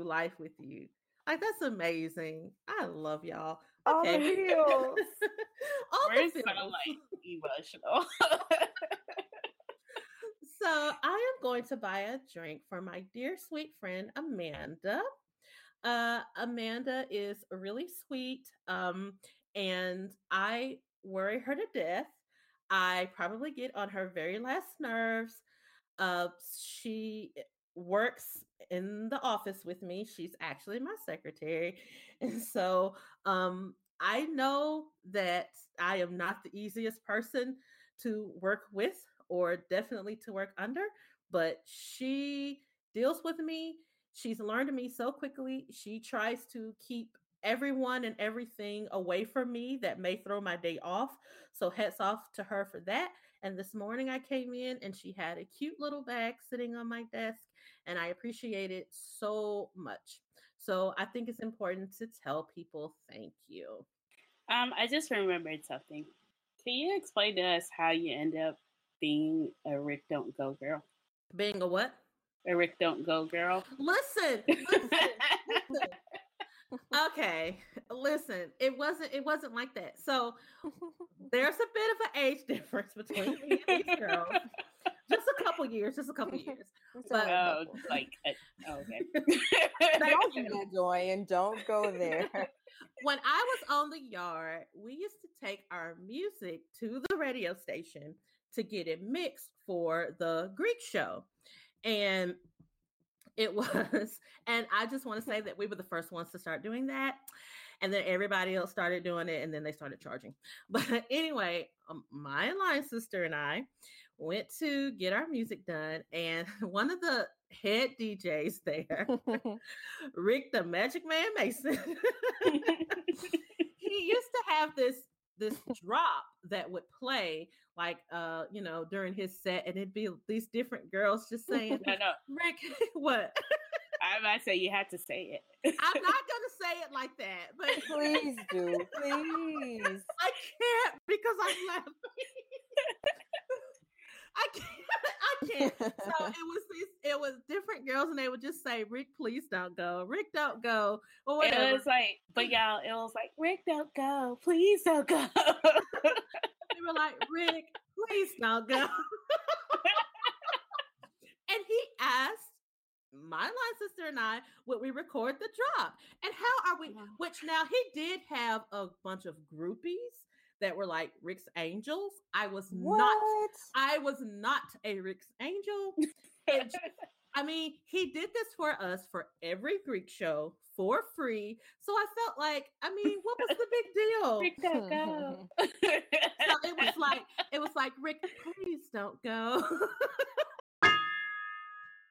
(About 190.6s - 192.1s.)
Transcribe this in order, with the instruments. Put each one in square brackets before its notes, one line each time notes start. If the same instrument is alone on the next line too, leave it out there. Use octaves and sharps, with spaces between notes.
[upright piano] D#6 G#6 A6 C7 F7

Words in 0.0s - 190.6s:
life with you." Like that's amazing. I love y'all. All the Okay. feels. All we're the so feels. like emotional So I am going to buy a drink for my dear sweet friend Amanda. Uh, Amanda is really sweet, um, and I worry her to death. I probably get on her very last nerves. Uh, she works in the office with me. She's actually my secretary, and so um, I know that I am not the easiest person to work with or definitely to work under, but she deals with me. She's learned me so quickly. She tries to keep everyone and everything away from me that may throw my day off. So, hats off to her for that. And this morning I came in and she had a cute little bag sitting on my desk, and I appreciate it so much. So, I think it's important to tell people thank you. Um, I just remembered something. Can you explain to us how you end up being a Rick Don't Go girl? Being a what? A Rick Don't Go girl? Listen, listen, listen. Okay listen it wasn't it wasn't like that. So there's a bit of an age difference between me and these girls. Just a couple years just a couple years. But- oh, like, uh, okay. don't do that, Joy, don't go there. when i was on the yard we used to take our music to the radio station to get it mixed for the greek show. And it was. And i just want to say that we were the first ones to start doing that and then everybody else started doing it and then they started charging. But anyway um, my line sister and i went to get our music done and one of the head djs there rick the magic man mason he used to have this this drop that would play like uh you know during his set and it'd be these different girls just saying no, no. rick what I might say you had to say it. i'm not gonna say it like that but Please do. Please. i can't because i'm laughing I can't. I can't. So it was these. It was different girls, and they would just say, "Rick, please don't go. Rick, don't go." Or It was like, but mm. y'all, it was like, Rick, don't go. Please don't go. they were like, "Rick, please don't go." and he asked my line sister and I would we record the drop, and how are we? Which now he did have a bunch of groupies that were like Rick's angels. I was not. I was not a Rick's angel. And I mean, he did this for us for every Greek show for free. So I felt like, I mean, what was the big deal? Rick, don't go. So it was like, it was like, Rick, please don't go.